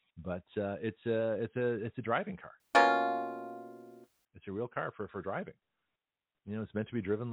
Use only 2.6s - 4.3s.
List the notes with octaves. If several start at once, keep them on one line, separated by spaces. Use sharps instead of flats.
B2 A#3 C#4 F4